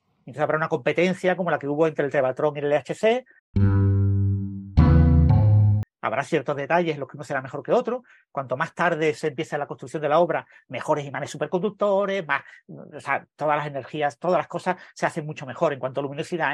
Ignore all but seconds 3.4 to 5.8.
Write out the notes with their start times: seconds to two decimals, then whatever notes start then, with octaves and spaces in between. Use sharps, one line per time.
3.56 G2
4.77 D#2 C#3 E3 B3
5.29 G#2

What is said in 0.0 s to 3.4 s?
Entonces habrá una competencia como la que hubo entre el Tevatron y el LHC,